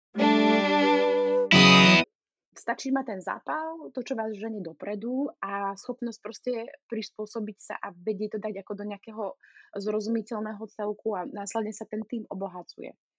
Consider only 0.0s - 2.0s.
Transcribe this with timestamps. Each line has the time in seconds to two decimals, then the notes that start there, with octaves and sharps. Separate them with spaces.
0.15 G3 A3 D4
0.81 B4
1.52 C#3 F#3 B3 E4 D#5 D#6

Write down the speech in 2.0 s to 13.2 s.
stačí ma ten zápal, to, čo vás ženie dopredu a schopnosť proste prispôsobiť sa a vedieť to dať ako do nejakého zrozumiteľného celku a následne sa ten tým obohacuje.